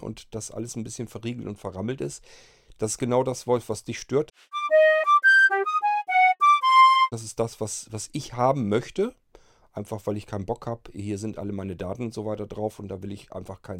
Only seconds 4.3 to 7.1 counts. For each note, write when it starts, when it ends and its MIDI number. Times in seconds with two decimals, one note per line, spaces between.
4.53 4.66 86
4.70 5.03 75
5.04 5.16 86
5.23 5.46 91
5.50 5.65 67
5.65 5.77 87
5.82 5.99 80
6.09 6.30 78
6.40 6.57 86
6.62 7.03 84